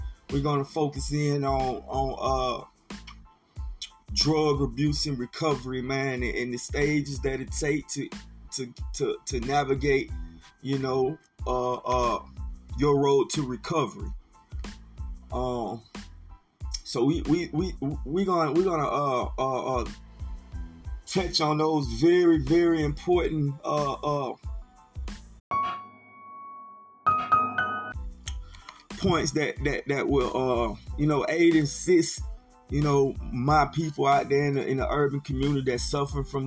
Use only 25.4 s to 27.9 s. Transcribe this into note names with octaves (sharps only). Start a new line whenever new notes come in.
C#6
D#6
D#6
F#6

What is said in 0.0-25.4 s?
we're gonna focus in on on uh drug abuse and recovery, man, and, and the stages that it takes to to to to navigate, you know, uh uh your road to recovery. Um so we we we we gonna we gonna uh uh, uh touch on those very very important uh uh